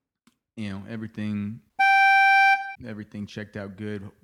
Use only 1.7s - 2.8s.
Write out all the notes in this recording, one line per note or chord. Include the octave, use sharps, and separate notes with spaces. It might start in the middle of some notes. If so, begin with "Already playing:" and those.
G5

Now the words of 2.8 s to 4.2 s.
Everything checked out good.